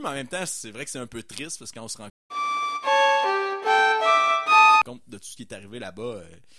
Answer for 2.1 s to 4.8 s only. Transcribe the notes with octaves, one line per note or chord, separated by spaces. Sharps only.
D6
C#5 A5
G4
A4 G5
E5 D6
A5 D#6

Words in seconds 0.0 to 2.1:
Mais en même temps, c'est vrai que c'est un peu triste parce qu'on se rend